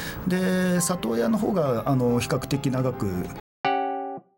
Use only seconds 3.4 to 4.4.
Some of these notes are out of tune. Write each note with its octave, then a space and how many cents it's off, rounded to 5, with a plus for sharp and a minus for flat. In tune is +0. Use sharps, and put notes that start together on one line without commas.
C#4 +0 G4 +0 F#5 -5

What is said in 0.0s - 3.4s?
で里親の方があの比較的長く